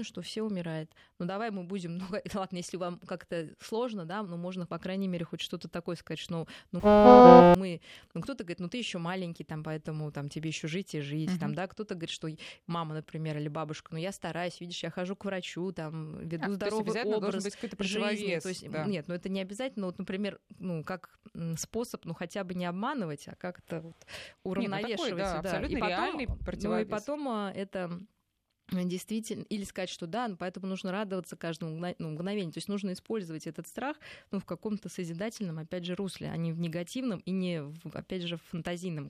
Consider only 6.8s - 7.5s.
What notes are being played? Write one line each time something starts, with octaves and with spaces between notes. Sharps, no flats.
G#3
B3
F3